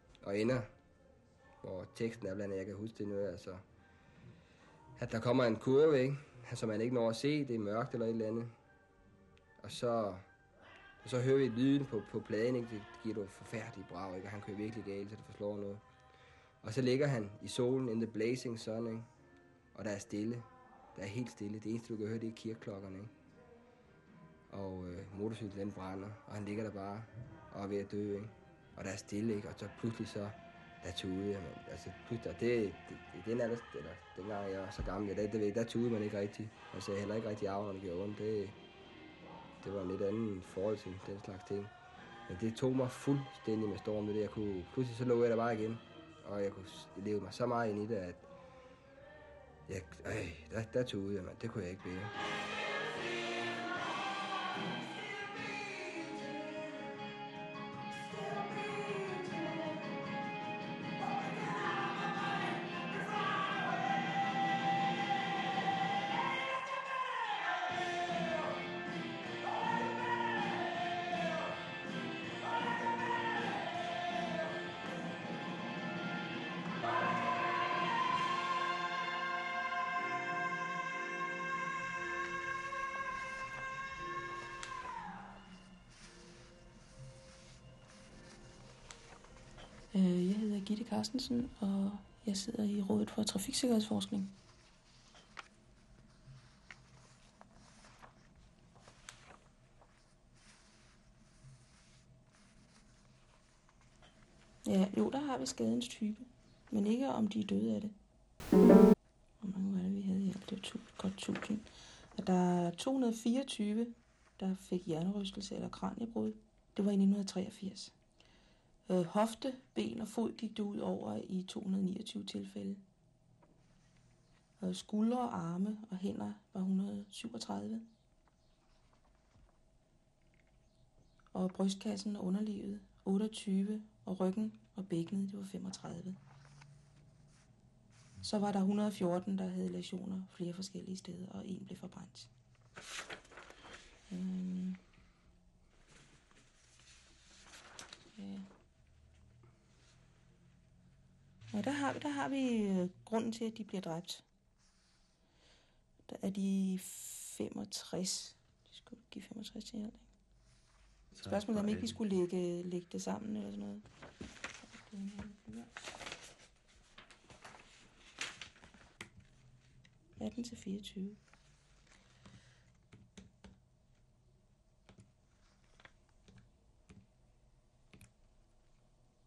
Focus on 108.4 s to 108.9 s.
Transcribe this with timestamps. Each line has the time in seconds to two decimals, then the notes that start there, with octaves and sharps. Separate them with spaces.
108.52 F#3 G#3
108.63 A#3
108.69 G3 A3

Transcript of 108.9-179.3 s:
Hvor mange var det, vi havde her? Det var godt 1000. Og der er 224, der fik hjernerystelse eller kraniebrud. Det var i 1983. Øh, hofte, ben og fod gik det ud over i 229 tilfælde. Og skuldre, arme og hænder var 137. og brystkassen og underlivet 28, og ryggen og bækkenet, det var 35. Så var der 114, der havde lesioner flere forskellige steder, og en blev forbrændt. Øhm. Ja. Og der har, der har vi øh, grunden til, at de bliver dræbt. Der er de 65. De skulle give 65 til alt, ikke? Spørgsmålet er, om ikke vi skulle lægge, lægge det sammen eller sådan noget. 18 til 24.